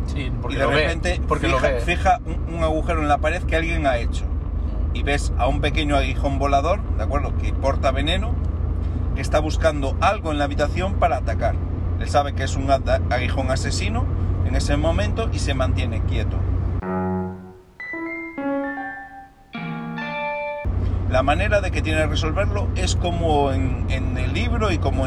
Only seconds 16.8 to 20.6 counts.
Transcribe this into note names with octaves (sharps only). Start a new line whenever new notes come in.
F#2
B6
E4
C7
C#4
A6
G5
E3 A#3
D5 A5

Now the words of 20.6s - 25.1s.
La manera de que tiene de resolverlo es como en, en el libro y como